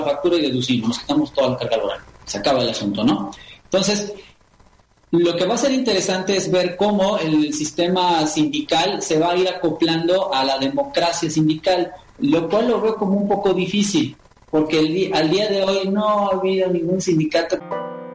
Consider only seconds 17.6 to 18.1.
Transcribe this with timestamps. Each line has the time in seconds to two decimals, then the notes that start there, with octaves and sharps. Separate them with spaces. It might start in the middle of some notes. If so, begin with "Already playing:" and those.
Already playing: D#3 F3
17.71 B3 B4 D5 G5 B5